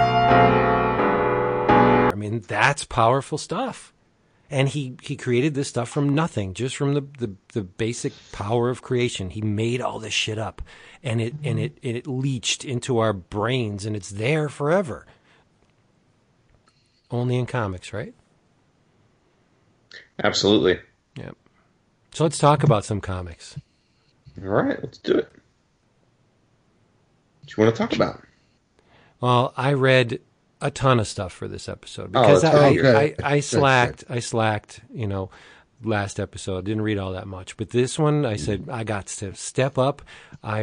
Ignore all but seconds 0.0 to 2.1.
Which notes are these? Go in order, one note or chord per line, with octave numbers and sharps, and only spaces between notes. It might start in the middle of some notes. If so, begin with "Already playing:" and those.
Already playing: B1 B2 A3 F5
B1 B2 A3 C4 G#4
B1 B2 G#3 B3 D4
B1 B2 G#3 B3 D4 G#5
G#5